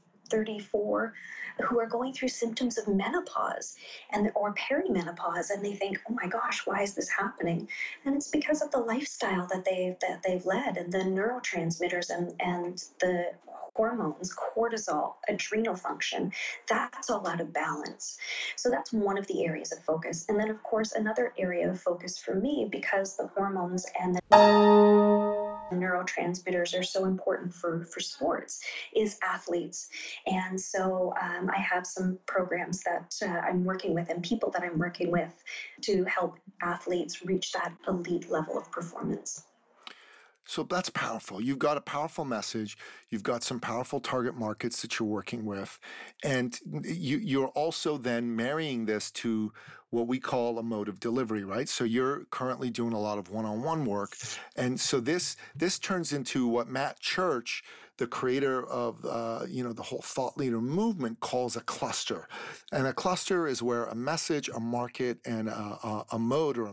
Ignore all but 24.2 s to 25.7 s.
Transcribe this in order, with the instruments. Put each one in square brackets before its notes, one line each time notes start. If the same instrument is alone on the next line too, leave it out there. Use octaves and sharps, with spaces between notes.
[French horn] G#3 [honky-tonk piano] D#5 A5 A#5